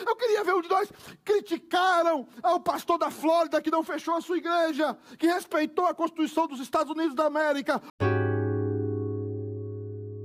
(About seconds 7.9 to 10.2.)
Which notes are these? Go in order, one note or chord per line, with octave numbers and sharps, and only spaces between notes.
G#2 C#4 F#4 G4